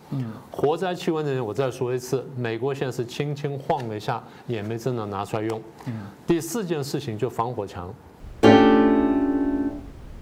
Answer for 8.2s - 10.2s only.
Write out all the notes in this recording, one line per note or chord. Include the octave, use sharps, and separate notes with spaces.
A3 C#4 D4 F4 G4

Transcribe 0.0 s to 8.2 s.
嗯，活摘器官的人，我再说一次，美国现在是轻轻晃了一下，也没真的拿出来用。嗯，第四件事情就防火墙。